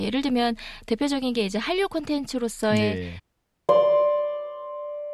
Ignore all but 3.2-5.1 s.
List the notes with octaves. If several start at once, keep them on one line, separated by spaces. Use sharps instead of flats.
D5 C6